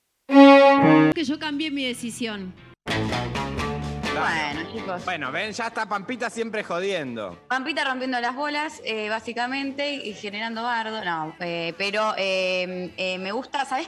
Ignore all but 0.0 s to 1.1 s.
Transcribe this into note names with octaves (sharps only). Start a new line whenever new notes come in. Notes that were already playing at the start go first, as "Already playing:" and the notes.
C#4
D#3